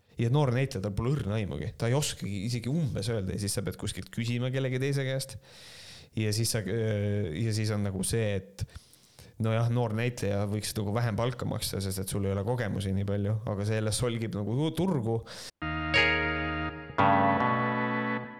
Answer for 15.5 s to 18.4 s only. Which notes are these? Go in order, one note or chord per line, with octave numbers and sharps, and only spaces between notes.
D#2 D#4 F5
G#4 A#4 C#5
G2 C#3 A3 C#4 B4
B2